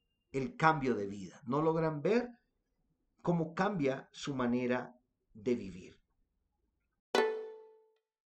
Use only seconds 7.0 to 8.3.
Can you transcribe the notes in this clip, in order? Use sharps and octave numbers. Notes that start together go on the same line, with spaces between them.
A4 B4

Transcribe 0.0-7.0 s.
el cambio de vida, no logran ver cómo cambia su manera de vivir.